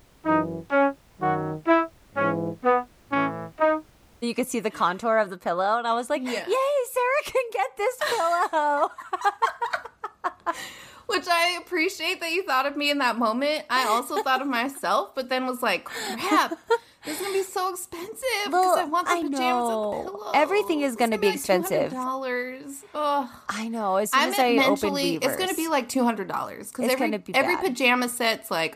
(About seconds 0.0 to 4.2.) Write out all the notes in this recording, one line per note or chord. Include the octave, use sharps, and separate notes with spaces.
F#2 E3 D#4
C#4
F#2 D#3 F#3 F#4
E4
G#2 E3 C#4
B3
A2 E3 C#4
D#4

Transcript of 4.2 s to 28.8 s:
you could see the contour of the pillow, and I was like, Yeah. "Yay, Sarah can get this pillow!" Which I appreciate that you thought of me in that moment. I also thought of myself, but then was like, crap, this is gonna be so expensive because Well, I want the I pajamas know. and pillows. Everything is It's gonna be expensive. Dollars. Oh, I know. As soon I as I mentally, it's gonna be like two hundred dollars because every every pajama set's like